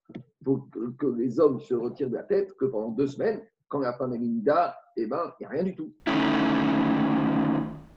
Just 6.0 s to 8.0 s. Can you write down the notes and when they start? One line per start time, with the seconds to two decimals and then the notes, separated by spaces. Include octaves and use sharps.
6.07 D3 D#3 A3 C#4 E4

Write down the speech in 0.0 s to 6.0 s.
Il faut que les hommes se retirent de la tête, que pendant deux semaines, quand la femme est nida, eh ben, il n'y a rien du tout.